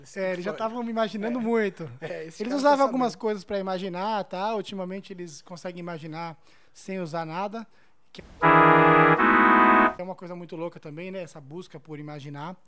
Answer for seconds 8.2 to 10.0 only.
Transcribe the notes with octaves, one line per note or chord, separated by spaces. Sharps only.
D#3 E3 D4 E4 G#4 A#4
G#3 A3 B3 D#4 E4 F#4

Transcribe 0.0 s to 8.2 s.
Assim, é, eles já estavam me imaginando é. muito. É, eles usavam algumas coisas para imaginar, tá? Ultimamente eles conseguem imaginar sem usar nada, que